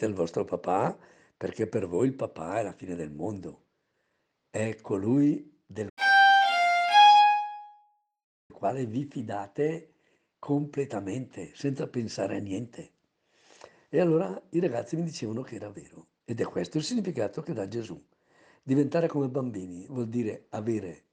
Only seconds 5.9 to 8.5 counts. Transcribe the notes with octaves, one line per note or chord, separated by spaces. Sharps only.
G5
F5
G#5